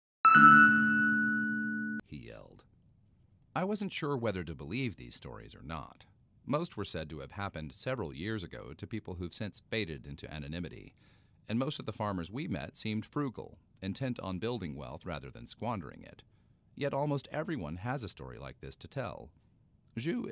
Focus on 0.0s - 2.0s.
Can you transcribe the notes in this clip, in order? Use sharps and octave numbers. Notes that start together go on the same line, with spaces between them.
E6
D3 A3 D4 F#6